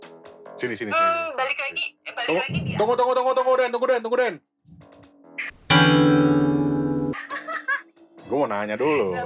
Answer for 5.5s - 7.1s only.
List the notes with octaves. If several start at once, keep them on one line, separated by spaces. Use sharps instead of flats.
E2 D3 C#4 G4 G5 B5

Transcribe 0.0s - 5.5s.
Sini, sini, sini. Hmm, balik lagi, eh, balik Tunggu, lagi dia. tunggu, tunggu, tunggu, tunggu, Den, tunggu, Den, tunggu, Den.